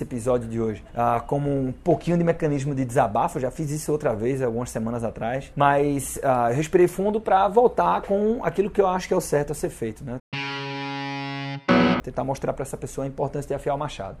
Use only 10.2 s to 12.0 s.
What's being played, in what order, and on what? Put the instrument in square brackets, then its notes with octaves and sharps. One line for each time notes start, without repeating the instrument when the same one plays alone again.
[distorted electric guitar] C#3
[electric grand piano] A#1 B3 [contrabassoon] E2 [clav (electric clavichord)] F#3 [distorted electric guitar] E4 D5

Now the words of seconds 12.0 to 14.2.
tentar mostrar para essa pessoa a importância de afiar o machado.